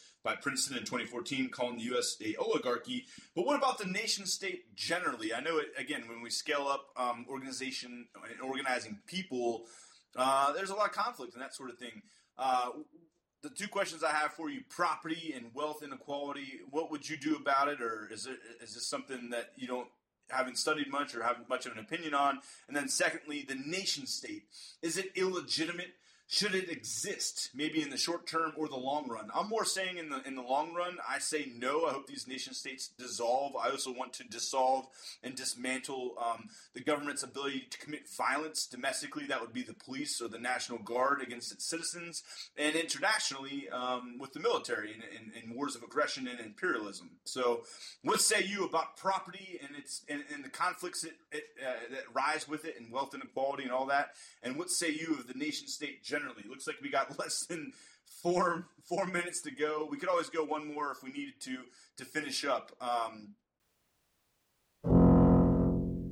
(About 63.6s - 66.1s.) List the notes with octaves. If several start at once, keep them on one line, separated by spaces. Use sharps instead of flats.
F1 B1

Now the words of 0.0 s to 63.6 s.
by Princeton in 2014, calling the U.S. a oligarchy. But what about the nation state generally? I know it again when we scale up um, organization and organizing people, uh, there's a lot of conflict and that sort of thing. Uh, the two questions I have for you: property and wealth inequality. What would you do about it, or is it is this something that you don't haven't studied much or have much of an opinion on? And then, secondly, the nation state. Is it illegitimate? Should it exist, maybe in the short term or the long run? I'm more saying in the in the long run, I say no. I hope these nation states dissolve. I also want to dissolve and dismantle um, the government's ability to commit violence domestically. That would be the police or the National Guard against its citizens, and internationally um, with the military in, in, in, wars of aggression and imperialism. So, what say you about property and its and, and the conflicts it, it, uh, that rise with it, and wealth inequality and all that? And what say you of the nation state? Generally. It looks like we got less than four four minutes to go. We could always go one more if we needed to to finish up. Um,